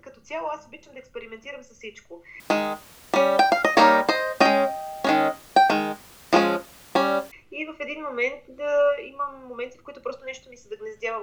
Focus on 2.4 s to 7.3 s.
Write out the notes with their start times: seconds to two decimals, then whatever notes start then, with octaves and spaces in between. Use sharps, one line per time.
2.50 D#3 G#3
3.14 G3 C#4
3.39 G5
3.52 F5
3.65 D#5
3.77 G3 A#3 D#4 A#4 C#5
4.09 C5 D#5
4.40 G#3 C#4 D#5 G5
5.04 D#3 G#3 C#4
5.56 G5
5.70 D#3 G#3
6.33 F3 G#3 C#4
6.95 G3 C#4